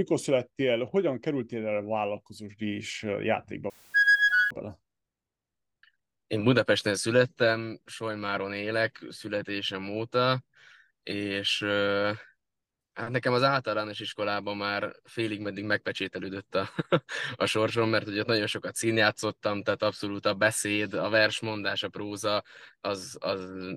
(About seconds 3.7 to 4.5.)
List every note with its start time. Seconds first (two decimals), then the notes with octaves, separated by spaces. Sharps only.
3.95 G#6
4.06 G#6
4.19 G#6
4.32 F#6